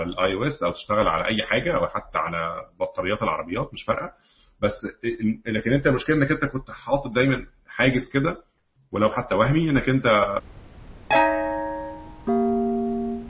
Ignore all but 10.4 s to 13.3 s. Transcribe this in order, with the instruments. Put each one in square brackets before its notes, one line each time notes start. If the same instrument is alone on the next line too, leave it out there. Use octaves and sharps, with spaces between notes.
[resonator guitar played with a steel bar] D#4 E5 G#5 [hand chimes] C#5 G#6 A#6
[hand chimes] A#3 G4 F5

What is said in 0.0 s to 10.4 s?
ال iOS أو تشتغل على أي حاجة أو حتى على بطاريات العربيات مش فارقة. بس لكن أنت المشكلة إنك أنت كنت حاطط دايما حاجز كده ولو حتى وهمي إنك أنت